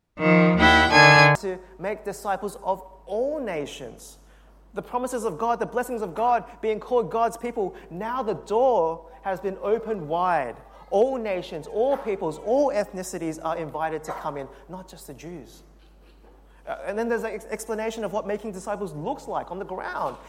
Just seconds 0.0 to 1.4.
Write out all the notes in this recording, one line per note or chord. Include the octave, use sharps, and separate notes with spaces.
D#3 F3
D#2 E4 F#5 G5
D3 D#3 G#5 A5 G#6